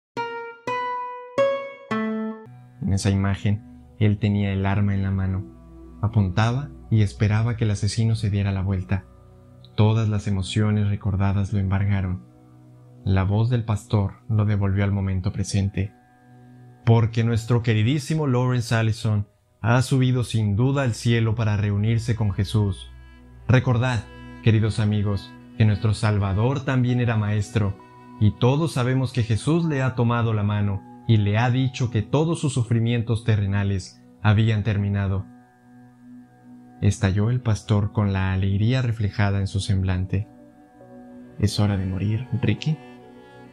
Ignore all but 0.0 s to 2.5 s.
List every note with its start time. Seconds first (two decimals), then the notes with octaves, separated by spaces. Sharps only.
0.17 A#4
0.67 B4
1.38 C#5
1.91 A3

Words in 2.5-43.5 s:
En esa imagen, él tenía el arma en la mano, apuntaba y esperaba que el asesino se diera la vuelta. Todas las emociones recordadas lo embargaron. La voz del pastor lo devolvió al momento presente porque nuestro queridísimo Lawrence Allison ha subido sin duda al cielo para reunirse con Jesús. Recordad, queridos amigos, que nuestro Salvador también era maestro, y todos sabemos que Jesús le ha tomado la mano y le ha dicho que todos sus sufrimientos terrenales habían terminado. Estalló el pastor con la alegría reflejada en su semblante. ¿Es hora de morir, Ricky?